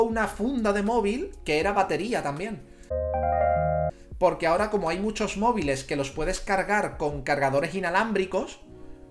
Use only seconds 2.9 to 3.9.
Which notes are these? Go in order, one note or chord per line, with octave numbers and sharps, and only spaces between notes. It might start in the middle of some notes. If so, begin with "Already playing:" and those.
Already playing: D#2 C5 D#5
D#2 G5
F5
D#5
D5 F5
D#3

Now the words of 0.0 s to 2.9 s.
una funda de móvil que era batería también.